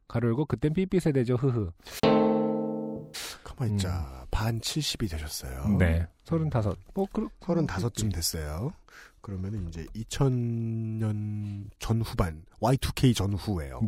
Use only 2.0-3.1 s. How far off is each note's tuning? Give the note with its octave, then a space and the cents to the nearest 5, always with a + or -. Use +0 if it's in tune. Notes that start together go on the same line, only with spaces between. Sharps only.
D#3 -15 A3 +5 C4 +5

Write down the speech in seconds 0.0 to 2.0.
가로 열고, 그땐 삐삐 세대죠. 흐흐.